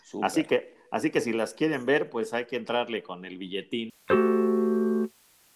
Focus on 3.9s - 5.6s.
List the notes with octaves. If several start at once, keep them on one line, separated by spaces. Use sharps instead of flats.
A3 F#4 G4 A4 C5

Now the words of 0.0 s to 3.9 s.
Así que, así que si las quieren ver, pues hay que entrarle con el billetín,